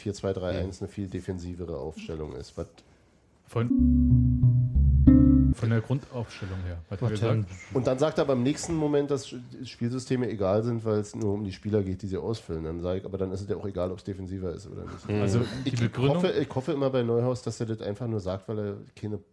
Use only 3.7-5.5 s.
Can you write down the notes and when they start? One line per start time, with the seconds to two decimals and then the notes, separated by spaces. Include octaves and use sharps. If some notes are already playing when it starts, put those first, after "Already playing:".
Already playing: B3 C#4
3.79 C#2
4.10 B2
4.43 B2
4.75 C#2
5.07 C#2 C4 D4